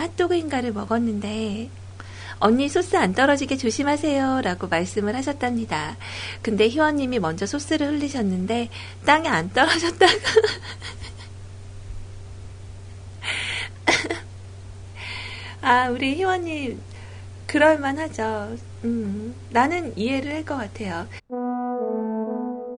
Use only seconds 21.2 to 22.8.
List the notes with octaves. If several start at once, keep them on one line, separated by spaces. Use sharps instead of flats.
B3
A3
B3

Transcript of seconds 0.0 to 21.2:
핫도그인가를 먹었는데 언니 소스 안 떨어지게 조심하세요. 라고 말씀을 하셨답니다. 근데 희원님이 먼저 소스를 흘리셨는데 땅에 안 떨어졌다가 아, 우리 희원님 그럴만 하죠. 음, 나는 이해를 할것 같아요.